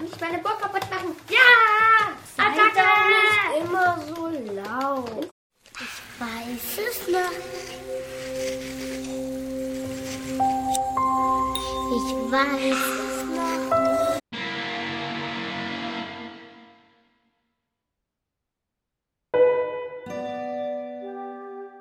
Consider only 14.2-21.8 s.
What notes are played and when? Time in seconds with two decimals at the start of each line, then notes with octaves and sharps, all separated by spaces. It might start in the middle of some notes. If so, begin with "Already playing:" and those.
14.33 A#3 E4
19.34 B4
20.06 B3 D5
21.01 G4